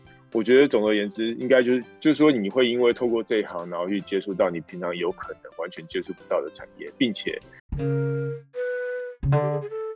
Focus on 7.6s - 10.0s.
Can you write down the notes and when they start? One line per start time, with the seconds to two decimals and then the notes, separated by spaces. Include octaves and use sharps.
7.72 D3
7.78 C#3 A#4
8.55 B4
9.23 C#3
9.32 D3 A4
9.42 G4
9.51 G#4
9.61 G#4
9.70 A4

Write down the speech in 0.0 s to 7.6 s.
我觉得总而言之，应该就是就是说你会因为透过这一行，然后去接触到你平常有可能完全接触不到的产业，并且。